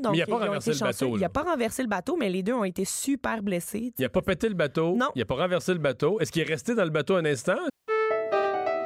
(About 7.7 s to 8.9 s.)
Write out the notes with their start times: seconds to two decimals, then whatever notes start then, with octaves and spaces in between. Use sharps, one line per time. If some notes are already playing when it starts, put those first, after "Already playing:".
7.88 A4
8.11 E5
8.31 G4 D#5
8.54 F#5
8.66 E5